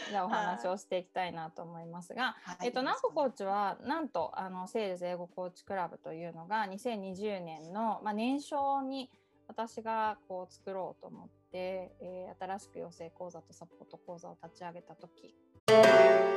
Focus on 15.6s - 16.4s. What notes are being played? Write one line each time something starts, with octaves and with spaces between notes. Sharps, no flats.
A3
F#3 G4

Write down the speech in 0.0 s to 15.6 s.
じゃあお話をしていきたいなと思いますが、はいえっと、ナンココーチはなんとあのセールス英語コーチクラブというのが2020年の、まあ、年少に 私がこう作ろうと思って、えー新しく養成講座とサポート講座を立ち上げた時